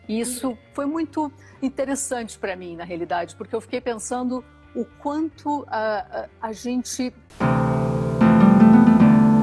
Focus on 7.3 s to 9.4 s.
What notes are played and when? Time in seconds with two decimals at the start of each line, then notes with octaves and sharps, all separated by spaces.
7.40 D2 C3 E3
8.20 F2 E3 A3
8.40 G3
8.60 A3
8.73 B3
8.86 A3
8.99 E2 D3 A3